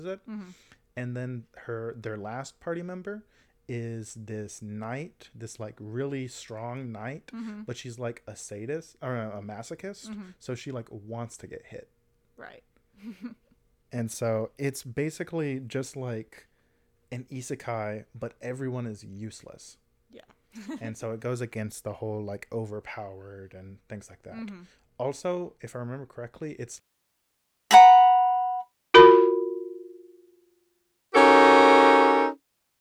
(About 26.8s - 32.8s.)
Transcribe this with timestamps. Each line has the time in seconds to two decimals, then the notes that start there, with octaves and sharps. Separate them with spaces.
27.71 F#5 A#5 B5
28.94 F4 F#4 A#4 B5
31.14 C#4 D#4 F#4 G4 A4 A#4